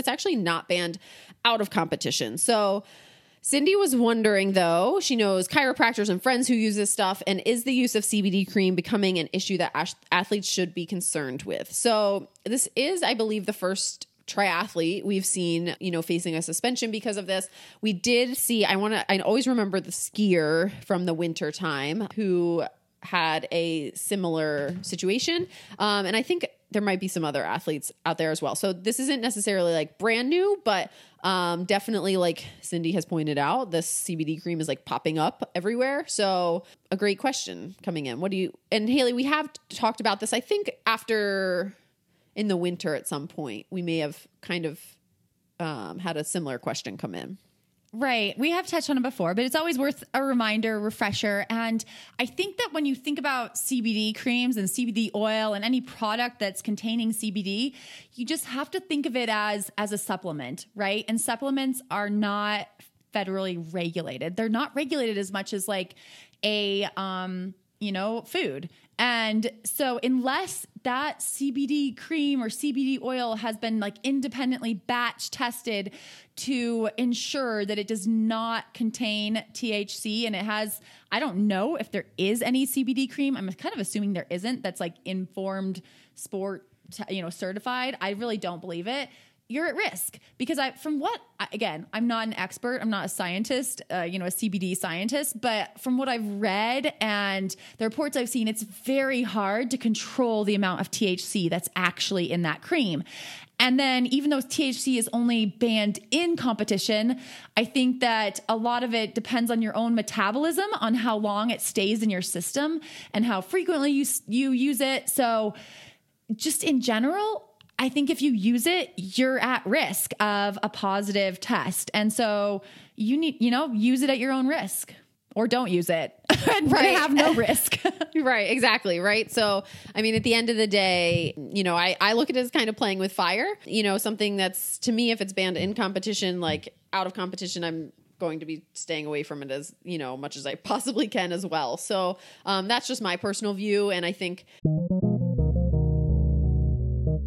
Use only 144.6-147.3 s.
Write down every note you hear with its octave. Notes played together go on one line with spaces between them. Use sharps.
D#3
F3
F#3
B2 F3 G#3
F3
C#2 D#3
F3
B2 D#3
C#2
B2
C#2
D#3